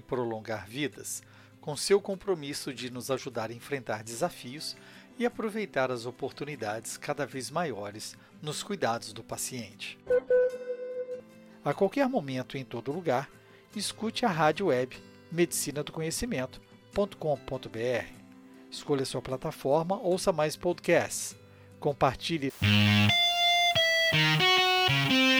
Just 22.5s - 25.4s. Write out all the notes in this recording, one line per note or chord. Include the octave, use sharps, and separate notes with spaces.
G#2
F5
E5
D#3
F#4
F#4
C#3
C4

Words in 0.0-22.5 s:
prolongar vidas, com seu compromisso de nos ajudar a enfrentar desafios e aproveitar as oportunidades cada vez maiores nos cuidados do paciente. A qualquer momento e em todo lugar, escute a rádio web medicina do conhecimento.com.br. Escolha sua plataforma, ouça mais podcasts Compartilhe